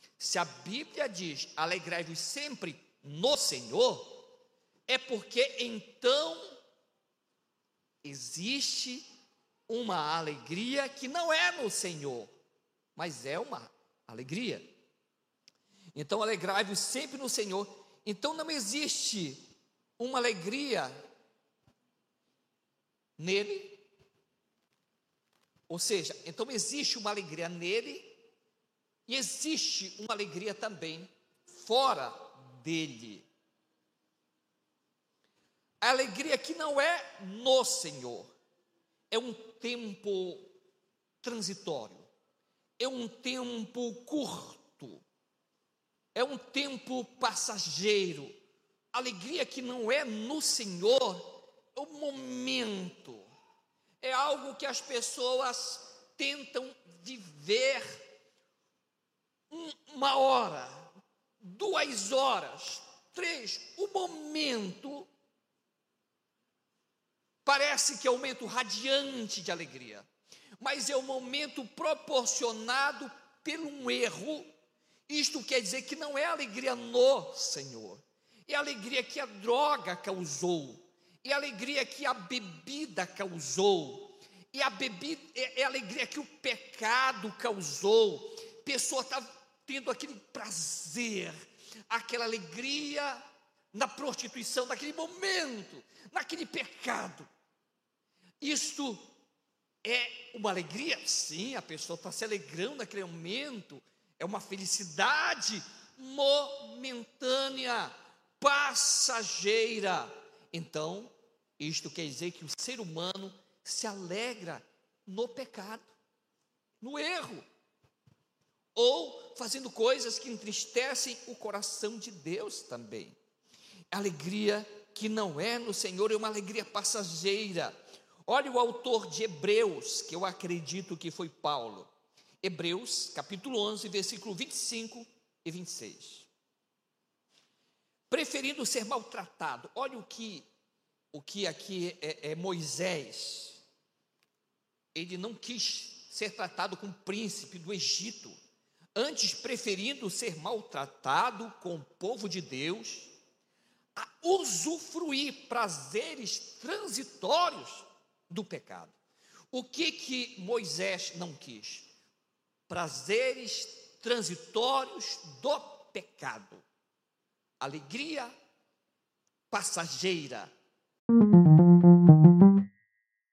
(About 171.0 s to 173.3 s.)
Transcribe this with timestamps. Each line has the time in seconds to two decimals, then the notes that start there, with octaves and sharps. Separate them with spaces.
171.09 A#3
171.21 G#3
171.33 F3
171.46 D#3
171.59 F3
171.84 F3
172.09 D#3
172.24 F3
172.41 G3